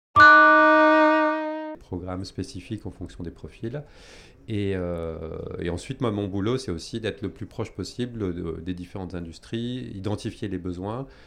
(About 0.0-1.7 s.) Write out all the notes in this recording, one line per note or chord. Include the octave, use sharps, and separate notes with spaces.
D#4 D6 F#6